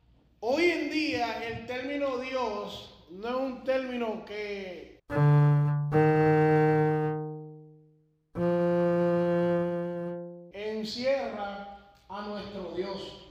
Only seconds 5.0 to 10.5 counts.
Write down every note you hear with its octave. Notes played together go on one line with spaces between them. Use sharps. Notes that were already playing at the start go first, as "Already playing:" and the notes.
D3
D#3
F3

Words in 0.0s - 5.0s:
hoy en día el término Dios no es un término que